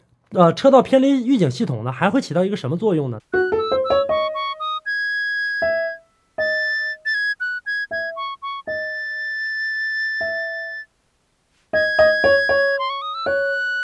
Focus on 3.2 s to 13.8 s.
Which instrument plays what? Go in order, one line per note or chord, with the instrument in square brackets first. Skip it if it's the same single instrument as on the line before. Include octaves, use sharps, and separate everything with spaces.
[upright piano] F#4 [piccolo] F#6
[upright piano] A4
[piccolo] E6
[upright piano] C5
[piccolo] E6
[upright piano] C#5
[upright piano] D#5 [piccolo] C#6
[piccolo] C#6
D#6
G#6
[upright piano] E5
[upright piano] D#5 [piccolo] A6
[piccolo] A6
G#6
F#6
G#6
[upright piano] E5 [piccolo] G#6
[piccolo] C#6
C#6
[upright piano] D#5 [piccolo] A6
[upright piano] E5
[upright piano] D#5 [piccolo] G#6
[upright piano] D#5
C#5
C#5
[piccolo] C6
C#6
D#6
E6
[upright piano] C#5 [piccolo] F#6